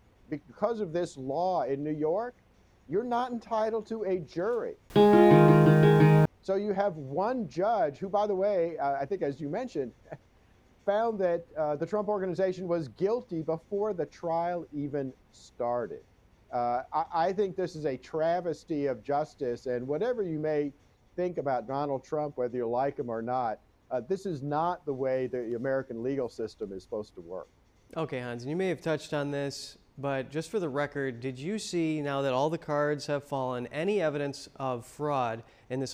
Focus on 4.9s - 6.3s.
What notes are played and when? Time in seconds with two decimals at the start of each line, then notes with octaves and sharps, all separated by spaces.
4.96 G#3
5.13 F4
5.31 D#3
5.48 D#3
5.66 D#3
5.83 G#3
6.00 D#3